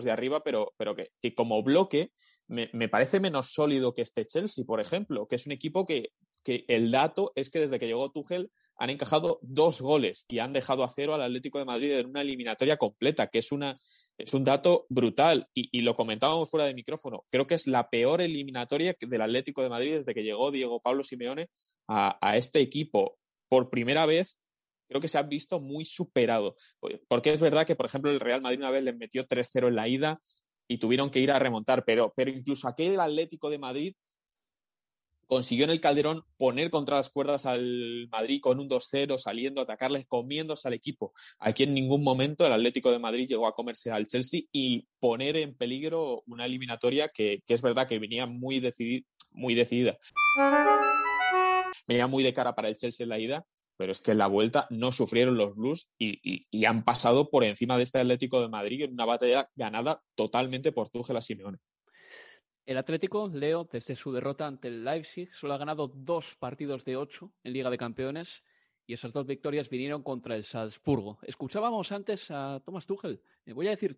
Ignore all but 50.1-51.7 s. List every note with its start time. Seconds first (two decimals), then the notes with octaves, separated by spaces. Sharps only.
50.17 D6
50.37 C#4
50.51 D4
50.65 G#4
50.82 E6
51.05 B5
51.20 F#5
51.33 F#4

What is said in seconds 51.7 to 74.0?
venía muy de cara para el Chelsea en la ida, pero es que en la vuelta no sufrieron los Blues y, y han pasado por encima de este Atlético de Madrid en una batalla ganada totalmente por Tuchel a Simeone. El Atlético, Leo, desde su derrota ante el Leipzig, solo ha ganado dos partidos de ocho en Liga de Campeones y esas dos victorias vinieron contra el Salzburgo. Escuchábamos antes a Thomas Tuchel. Eh, voy a decir